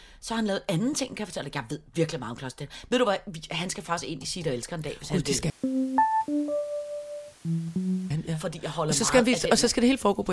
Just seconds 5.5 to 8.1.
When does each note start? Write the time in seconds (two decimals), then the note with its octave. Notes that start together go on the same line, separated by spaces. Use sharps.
5.64 C4
5.98 A5
6.28 D4
6.48 D5
7.45 E3
7.76 F#3